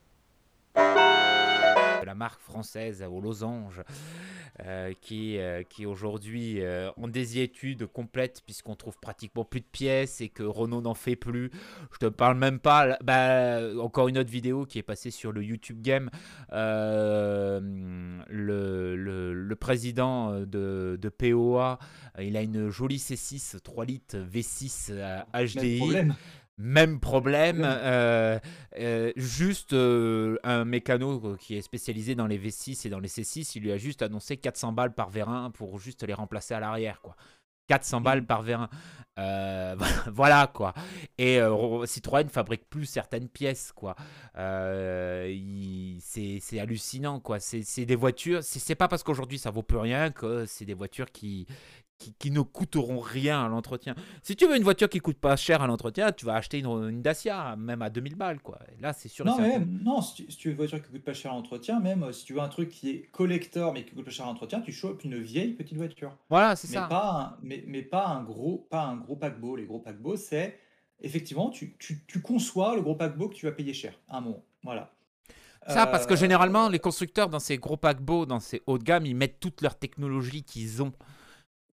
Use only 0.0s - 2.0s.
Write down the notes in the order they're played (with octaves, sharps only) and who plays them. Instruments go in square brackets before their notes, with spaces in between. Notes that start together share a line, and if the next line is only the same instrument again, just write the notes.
[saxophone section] G2 [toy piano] E5 B5
[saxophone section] G#2 F3 F#5 [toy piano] G4 A#5
[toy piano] E5
[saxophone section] F#3 G#3 B4 [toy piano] C#5 D#5 B5